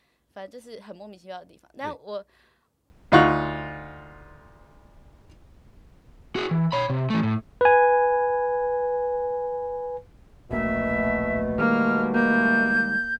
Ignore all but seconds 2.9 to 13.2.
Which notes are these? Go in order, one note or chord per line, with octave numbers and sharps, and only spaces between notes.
D2 D#4 F4 F#5 C#6 F#6
F#4 G#4
E3
C#5 B5
C3
E3 A3
A2
B4 G#5
D1 A#1 B2 A3 A#3 E5
D#3 G3 G#3 A#3 F6
A#3 G6